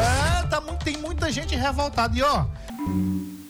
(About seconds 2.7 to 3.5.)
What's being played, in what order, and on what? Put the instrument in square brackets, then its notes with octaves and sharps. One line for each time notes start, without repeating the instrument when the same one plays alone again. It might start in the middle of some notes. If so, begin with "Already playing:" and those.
Already playing: [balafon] A#3
D4
[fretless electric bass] F#2